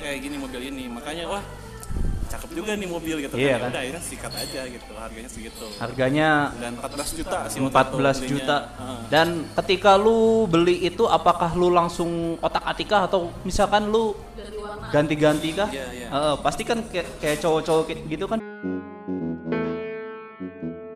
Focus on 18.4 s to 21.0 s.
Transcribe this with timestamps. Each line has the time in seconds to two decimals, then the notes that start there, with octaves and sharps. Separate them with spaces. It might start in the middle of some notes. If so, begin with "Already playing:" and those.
Already playing: G#3
18.63 F#2
19.08 F#2
19.20 E2
19.45 E2
19.52 A3
20.40 F#2
20.62 E2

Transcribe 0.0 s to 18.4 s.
kayak gini mobil ini. Makanya wah cakep juga nih mobil gitu Iya, kan. Ya kan? Udah akhirnya sikat aja gitu. Harganya segitu. Harganya Dan 14 juta sih waktu itu 14 belinya. juta. Heeh. Dan ketika lu beli itu apakah lu langsung otak atikah atau misalkan lu ganti-ganti kah? Iya, iya. Heeh, pasti kan kayak, kayak cowok-cowok gitu kan